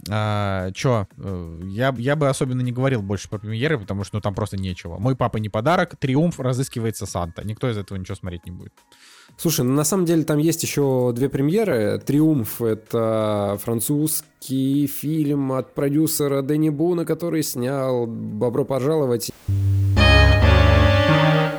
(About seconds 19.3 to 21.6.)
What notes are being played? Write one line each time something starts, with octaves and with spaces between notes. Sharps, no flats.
G2
C#2 D#5 G#5
D2 C#4 D4
D#3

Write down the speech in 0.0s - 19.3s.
А, чё, э, я, я бы особенно не говорил больше про премьеры, потому что ну, там просто нечего. Мой папа не подарок, Триумф разыскивается Санта. Никто из этого ничего смотреть не будет. Слушай, ну на самом деле там есть еще две премьеры. «Триумф»— это французский фильм от продюсера Дэнни Буна, который снял «Бобро пожаловать».